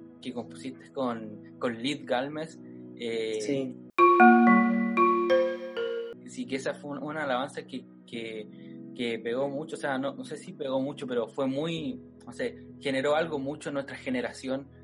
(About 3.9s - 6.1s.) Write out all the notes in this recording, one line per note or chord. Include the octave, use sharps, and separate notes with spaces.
F4
A#3
G3
F4
C5
A#4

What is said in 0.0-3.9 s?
que compusiste con, con Lid Galmes. Eh, sí.